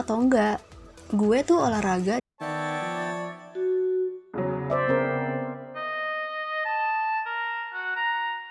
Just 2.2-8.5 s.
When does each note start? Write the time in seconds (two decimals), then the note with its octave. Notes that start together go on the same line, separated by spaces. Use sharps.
2.41 D#3 B3 C#5 D5 E5 G5 A5
2.82 F3
3.55 F#4
4.34 E2 C#3 F#3
4.70 C5 D5 E5
4.88 C#3 B3 C4 A#4
5.76 D#5
6.65 A5
7.26 A#4
7.73 F#4
7.96 A#5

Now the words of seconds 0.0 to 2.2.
atau enggak? Gue tuh olahraga